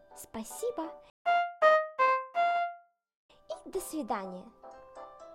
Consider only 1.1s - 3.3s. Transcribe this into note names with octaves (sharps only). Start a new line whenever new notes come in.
F5
D#5
C5
F5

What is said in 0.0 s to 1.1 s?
спасибо